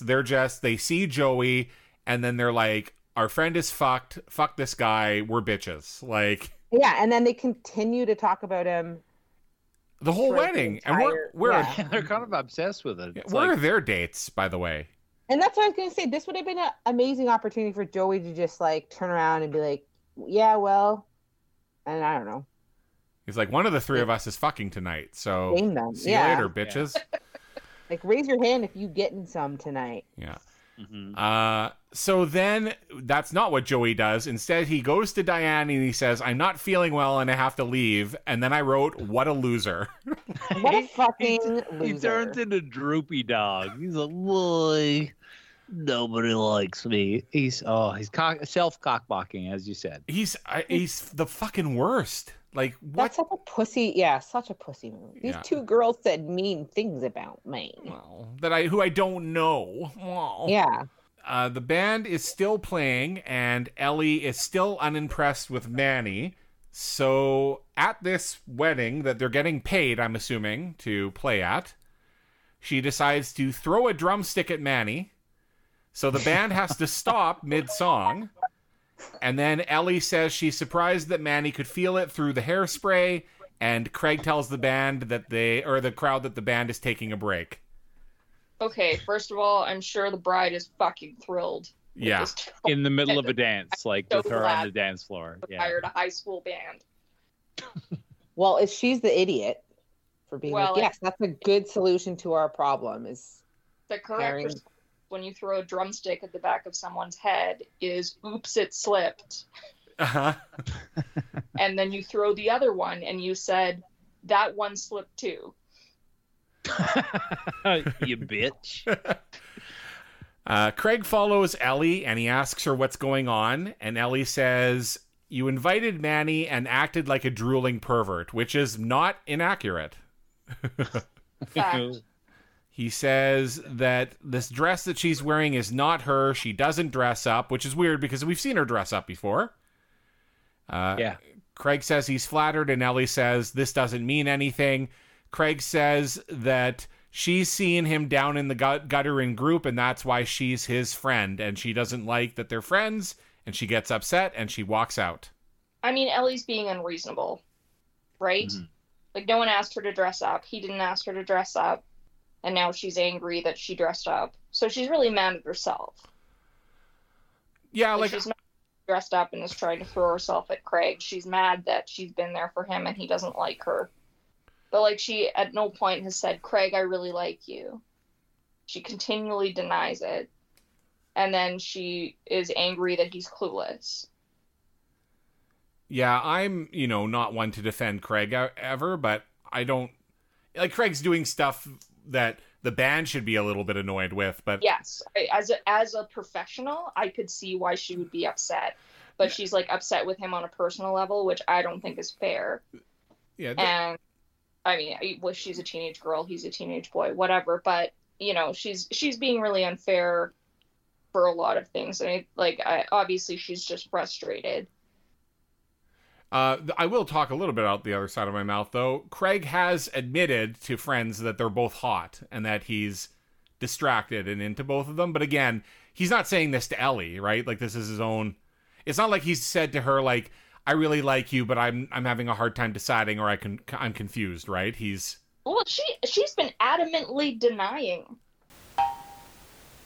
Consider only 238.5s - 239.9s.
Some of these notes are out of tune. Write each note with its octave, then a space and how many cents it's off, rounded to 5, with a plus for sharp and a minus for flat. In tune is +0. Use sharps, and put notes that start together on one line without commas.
G5 +30 A#5 +0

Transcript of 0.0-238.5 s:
They're just they see Joey, and then they're like, our friend is fucked. Fuck this guy. We're bitches. Like yeah, and then they continue to talk about him. The whole Throughout the wedding, and we're we're yeah. they're kind of obsessed with it. It's where like, are their dates, by the way? And that's what I was going to say. This would have been an amazing opportunity for Joey to just like turn around and be like, "Yeah, well," and I don't know, He's like, one of the three of us is fucking tonight. So them. see yeah, you later, bitches. like raise your hand if you getting some tonight. Yeah. Mhm. Uh, so then that's not what Joey does. Instead, he goes to Diane and he says, I'm not feeling well and I have to leave. And then I wrote, What a loser. What a fucking He loser. turns into droopy dog. He's a boy, nobody likes me. He's oh, he's cock, self cockblocking, as you said. He's I, he's the fucking worst. Like what? That's such a pussy. Yeah, such a pussy move. These Yeah. two girls said mean things about me. Well, that I who I don't know. Well, Yeah. Uh, the band is still playing, and Ellie is still unimpressed with Manny. So at this wedding that they're getting paid, I'm assuming to play at, she decides to throw a drumstick at Manny. So the band has to stop mid song. And then Ellie says she's surprised that Manny could feel it through the hairspray. And Craig tells the band that they, or the crowd, that the band is taking a break. Okay, first of all, I'm sure the bride is fucking thrilled. Yeah. this In the middle of a dance, like So with her on the dance floor. Yeah. hired a high school band. Well, if she's the idiot for being Well, like, yes, that's a good solution to our problem. Is The correct Hiring- response when you throw a drumstick at the back of someone's head is "Oops, it slipped," Uh-huh. and then you throw the other one and you said that one slipped too. you bitch. Uh, Craig follows Ellie and he asks her what's going on. And Ellie says, You invited Manny and acted like a drooling pervert, which is not inaccurate. Fact. He says that this dress that she's wearing is not her. She doesn't dress up, which is weird because we've seen her dress up before. Uh, yeah. Craig says he's flattered, and Ellie says this doesn't mean anything. Craig says that she's seeing him down in the gut- gutter in group, and that's why she's his friend, and she doesn't like that they're friends, and she gets upset and she walks out. I mean, Ellie's being unreasonable, right? Like, no one asked her to dress up. He didn't ask her to dress up. And now she's angry that she dressed up. So she's really mad at herself. Yeah, Like, like she's not dressed up and is trying to throw herself at Craig. She's mad that she's been there for him and he doesn't like her. But, like, she at no point has said, Craig, I really like you. She continually denies it. And then she is angry that he's clueless. yeah, I'm you know not one to defend Craig ever, but I don't like Craig's doing stuff that the band should be a little bit annoyed with, but yes as a, as a professional i could see why she would be upset but she's like upset with him on a personal level which i don't think is fair. Yeah, th- and i mean well, she's a teenage girl he's a teenage boy whatever but you know she's she's being really unfair for a lot of things. I mean like I, obviously she's just frustrated Uh, I will talk a little bit out the other side of my mouth, though. Craig has admitted to friends that they're both hot and that he's distracted and into both of them. But again, he's not saying this to Ellie, right? Like this is his own. It's not like he's said to her like, "I really like you, but I'm I'm having a hard time deciding, or I can I'm confused." Right? He's well she she's been adamantly denying